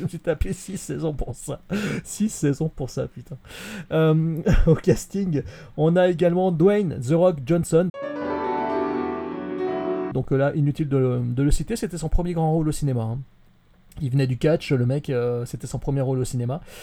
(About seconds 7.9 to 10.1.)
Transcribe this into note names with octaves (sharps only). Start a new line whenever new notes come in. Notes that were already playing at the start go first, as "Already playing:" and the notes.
C#5
D3 D5
B4
E2 G4
A4
D3 G4
F#4
D3 E4
G4
E2 F#4
E2 F#4
D3
F#3
F#3
F#4
D2 E4
F#3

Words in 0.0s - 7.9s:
me suis tapé 6 saisons pour ça. 6 saisons pour ça putain. Euh, au casting on a également Dwayne The Rock Johnson.